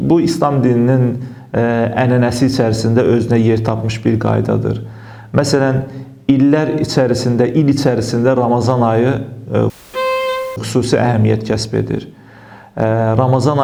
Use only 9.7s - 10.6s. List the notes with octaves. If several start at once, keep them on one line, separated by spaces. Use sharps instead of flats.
C5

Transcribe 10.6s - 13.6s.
xüsusi əhəmiyyət kəsb edir. E, Ramazan